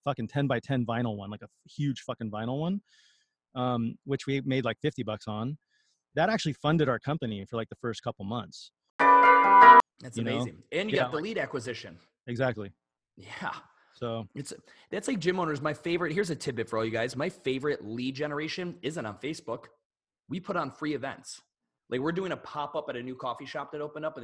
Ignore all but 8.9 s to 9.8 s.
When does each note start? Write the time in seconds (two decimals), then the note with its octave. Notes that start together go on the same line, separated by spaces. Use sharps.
8.99 C#3 B4 D5 D6
9.23 B4 F5
9.44 G3
9.61 B3 E4 A#4 B4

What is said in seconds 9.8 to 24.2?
That's you know? amazing. And you Yeah. got the lead acquisition. Exactly. Yeah. So It's that's like gym owners. My favorite. Here's a tidbit for all you guys. My favorite lead generation isn't on Facebook. We put on free events. Like we're doing a pop up at a new coffee shop that opened up on